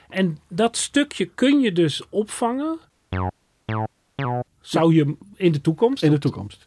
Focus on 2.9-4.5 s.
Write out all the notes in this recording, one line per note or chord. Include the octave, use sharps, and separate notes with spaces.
F#2
A2
C#3
B2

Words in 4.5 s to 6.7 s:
Zou je in de toekomst. in de toekomst.